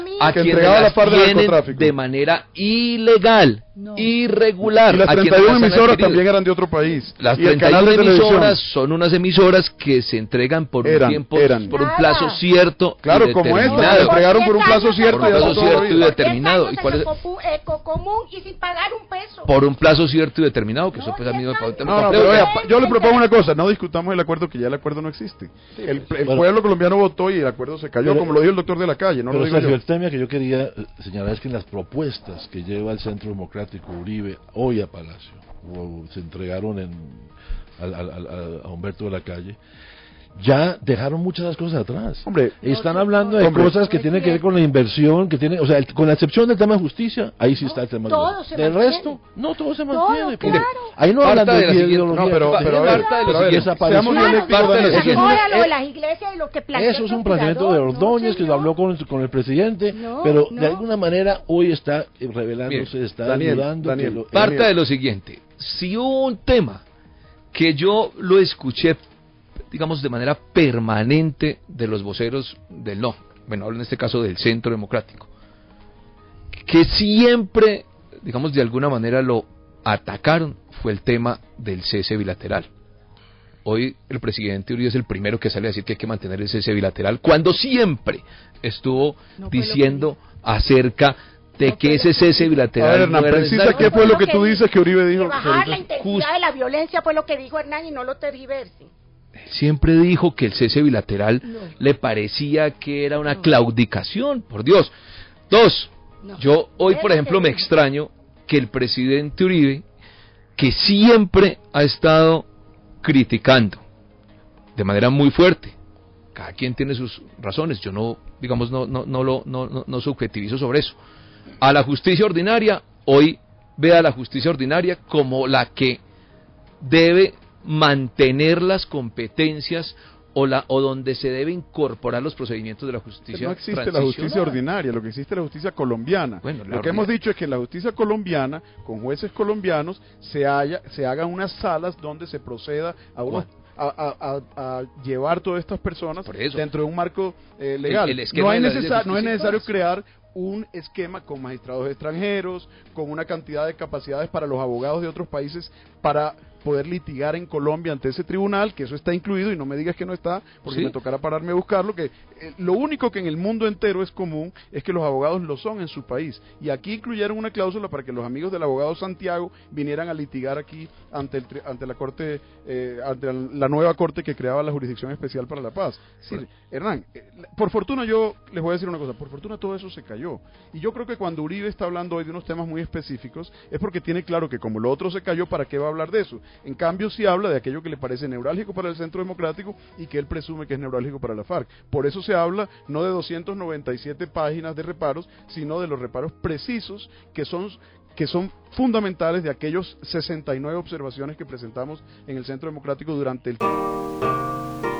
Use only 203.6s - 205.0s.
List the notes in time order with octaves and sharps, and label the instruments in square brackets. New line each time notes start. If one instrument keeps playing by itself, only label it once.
[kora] D#3 G3 A#3
C3 D#3 A#3
G3 F4 A#4